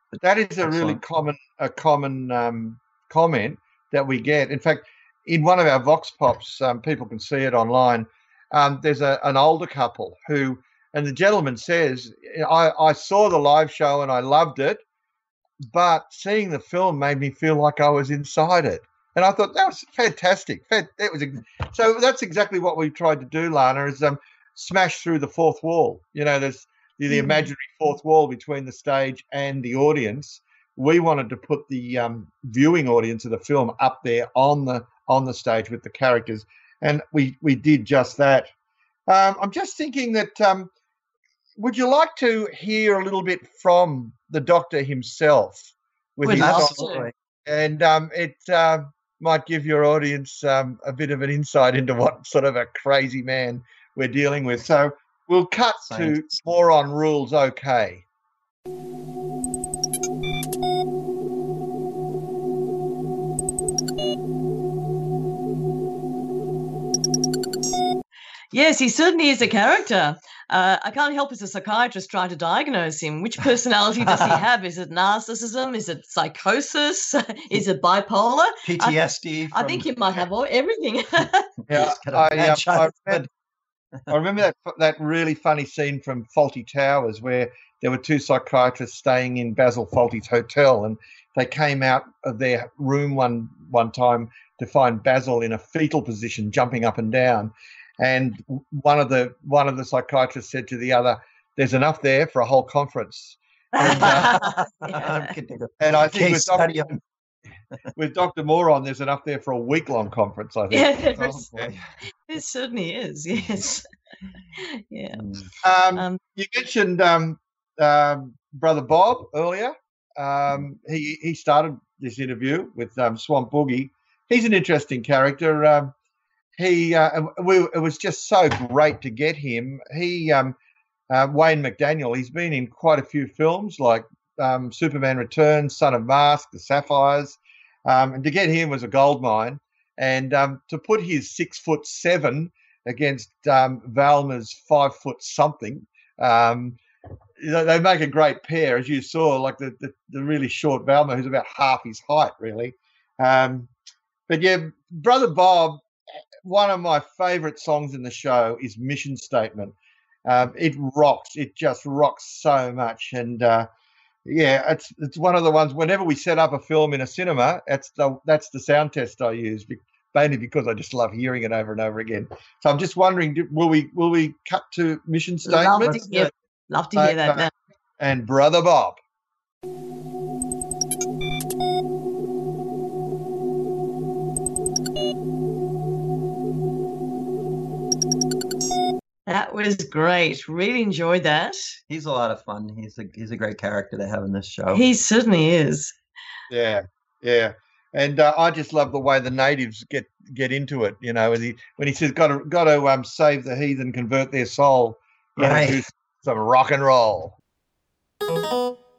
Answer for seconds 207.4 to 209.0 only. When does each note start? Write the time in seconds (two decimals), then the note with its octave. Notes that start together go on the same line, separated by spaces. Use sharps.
208.21 G#4
208.28 E3
208.36 G#4
208.43 D#4
208.51 B3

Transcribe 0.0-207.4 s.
that is a really Excellent. common a common um, comment that we get. In fact, in one of our Vox Pops, um, people can see it online. Um, there's a, an older couple who, and the gentleman says, I, I saw the live show and I loved it, but seeing the film made me feel like I was inside it. And I thought that was fantastic. That was so. That's exactly what we've tried to do, Lana. Is um, smash through the fourth wall. You know, there's the, the Mm. imaginary fourth wall between the stage and the audience. We wanted to put the um, viewing audience of the film up there on the on the stage with the characters, and we we did just that. Um, I'm just thinking that. Um, would you like to hear a little bit from the doctor himself? With Would his love song? to. And um, it uh, might give your audience um, a bit of an insight into what sort of a crazy man we're dealing with. So we'll cut to Science. Moron Rules OK. Yes, he certainly is a character. Uh, I can't help as a psychiatrist try to diagnose him. Which personality does he have? Is it narcissism? Is it psychosis? is it bipolar? PTSD. I think he might have all everything. Yeah, He's got a I, bad um, I, childhood. remember, I remember that that really funny scene from Fawlty Towers where there were two psychiatrists staying in Basil Fawlty's hotel, and they came out of their room one one time to find Basil in a fetal position, jumping up and down. And one of the one of the psychiatrists said to the other, "There's enough there for a whole conference." And, uh, I'm. And I think with Dr. of- with Dr. Moron, there's enough there for a week long conference. I think. yeah, Oh, there's- boy. there certainly is. Yes. yeah. Mm. Um, Um, you mentioned um, um, brother Bob earlier. Um, he he started this interview with um, Swamp Boogie. He's an interesting character. He uh, we, it was just so great to get him. He um, uh, Wayne McDaniel. He's been in quite a few films like um, Superman Returns, Son of Mask, The Sapphires, um, and to get him was a gold mine. And um, to put his six foot seven against um, Valma's five foot something, um, they make a great pair, as you saw, like the, the, the really short Valma, who's about half his height, really. Um, but yeah, Brother Bob, one of my favorite songs in the show is Mission Statement. Um, it rocks. It just rocks so much. And uh, yeah, it's it's one of the ones. Whenever we set up a film in a cinema, that's the that's the sound test I use, mainly because I just love hearing it over and over again. So I'm just wondering, will we will we cut to Mission love Statement to hear, love to hear that. Uh, and Brother Bob? That was great. Really enjoyed that. He's a lot of fun. He's a he's a great character to have in this show. He certainly is. Yeah, yeah. And uh, I just love the way the natives get get into it. You know, when he when he says, "Got to got to um, save the heathen, convert their soul." gotta Right. do some rock and roll.